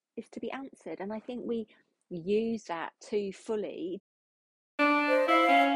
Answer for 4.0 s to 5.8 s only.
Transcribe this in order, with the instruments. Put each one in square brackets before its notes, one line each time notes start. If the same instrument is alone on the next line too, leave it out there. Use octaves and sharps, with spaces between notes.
[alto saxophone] D4
[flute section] C5 D#5
[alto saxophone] E4 [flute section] F5 B5
[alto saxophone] C#4